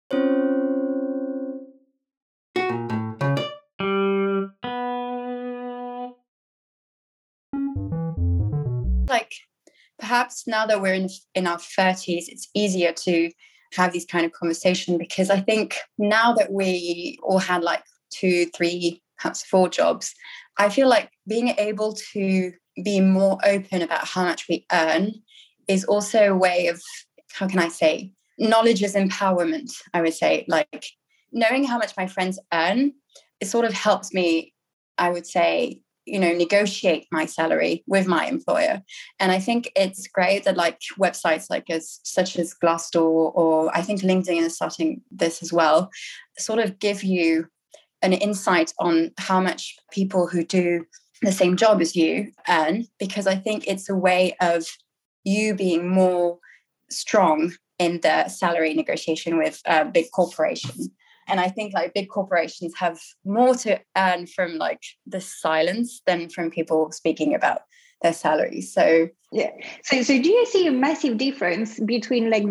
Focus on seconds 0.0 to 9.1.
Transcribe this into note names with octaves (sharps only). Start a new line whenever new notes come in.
C4 C#4 F4 C5 C#5
F#4
A#2
A2
C#3
D5
G3
B3
C#4
G2
E3
F2
G#2
D3
B2
B1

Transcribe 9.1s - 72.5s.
like perhaps now that we're in in our 30s it's easier to have these kind of conversation because i think now that we all had like two three perhaps four jobs i feel like being able to be more open about how much we earn is also a way of, how can I say, knowledge is empowerment, I would say. Like knowing how much my friends earn, it sort of helps me, I would say, you know, negotiate my salary with my employer. And I think it's great that like websites like as such as Glassdoor or I think LinkedIn is starting this as well, sort of give you an insight on how much people who do the same job as you earn, because I think it's a way of you being more strong in the salary negotiation with a big corporation. And i think like big corporations have more to earn from like the silence than from people speaking about their salaries. So yeah. So so do you see a massive difference between like